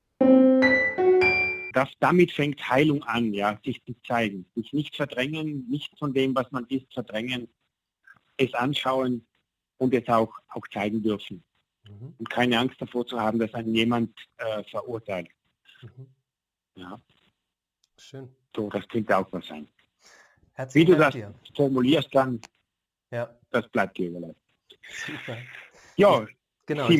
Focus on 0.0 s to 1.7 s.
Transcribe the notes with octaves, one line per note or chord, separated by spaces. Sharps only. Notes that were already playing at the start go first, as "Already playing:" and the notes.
C4
B6
F#4
D7